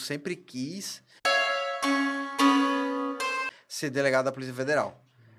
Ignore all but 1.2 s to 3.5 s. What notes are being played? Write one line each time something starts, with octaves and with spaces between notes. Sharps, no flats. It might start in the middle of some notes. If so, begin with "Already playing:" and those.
C#5 E5 F5
C#4 C#6
B3 C#4 B4
C5